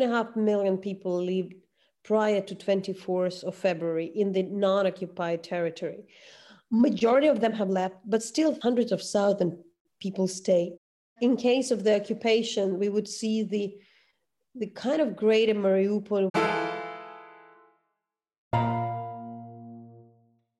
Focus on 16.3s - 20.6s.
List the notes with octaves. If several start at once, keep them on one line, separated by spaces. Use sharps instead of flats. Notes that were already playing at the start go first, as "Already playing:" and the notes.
E3 G#3 E4 F4 A4
A#2 F5 A#5 B5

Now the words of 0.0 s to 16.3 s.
a half million people lived prior to 24th of February in the non-occupied territory. Majority of them have left, but still hundreds of thousand people stay in case of the occupation, we would see the the kind of greater Mariupol